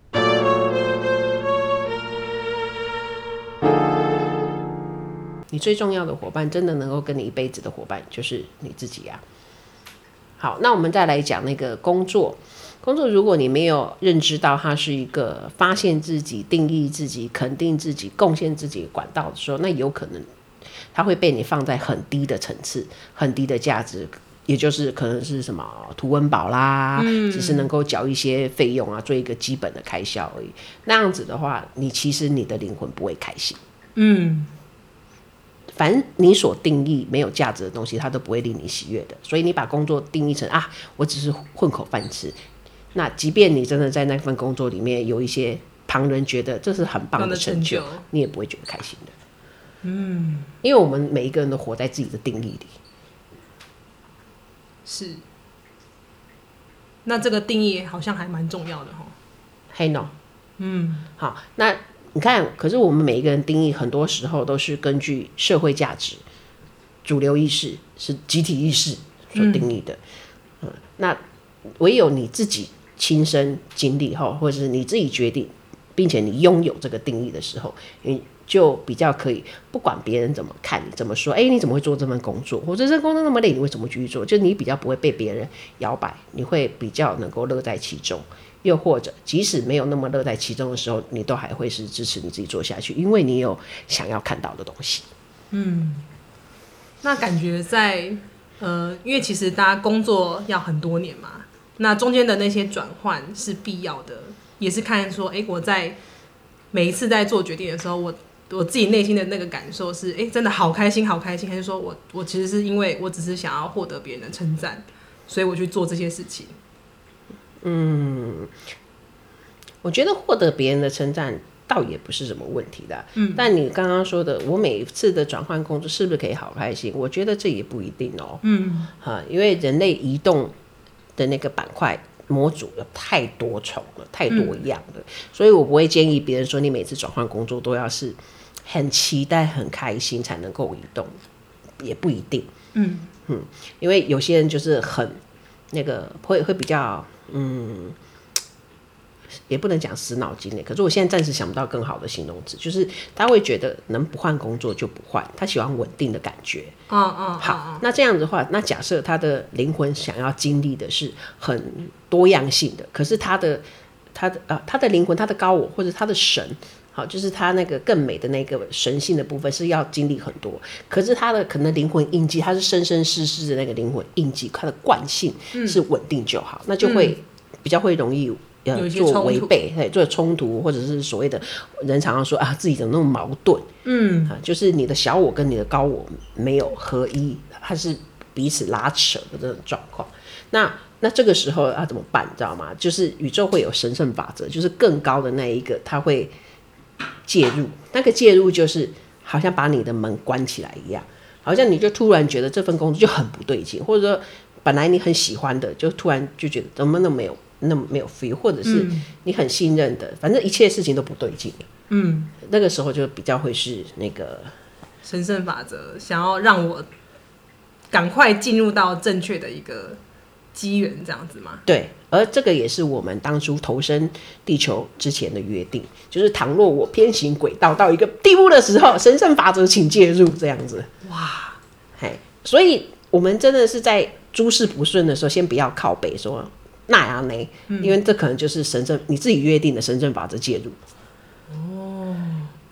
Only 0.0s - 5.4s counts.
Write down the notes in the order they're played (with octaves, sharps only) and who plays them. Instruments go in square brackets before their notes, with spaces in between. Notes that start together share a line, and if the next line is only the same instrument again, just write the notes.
[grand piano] A#2 F#3 A3 [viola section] D5
[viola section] C#5
C5
C5
C#5
A#4
[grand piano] D3 F3 A#3 D#4 G#4 [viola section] A4